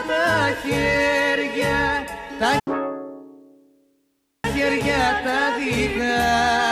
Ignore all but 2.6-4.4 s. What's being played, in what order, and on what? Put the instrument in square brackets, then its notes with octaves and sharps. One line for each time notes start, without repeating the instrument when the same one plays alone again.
[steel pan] C#4 D#4 F#4 G#4 A4 C#5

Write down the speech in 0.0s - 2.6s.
τα χέρια τα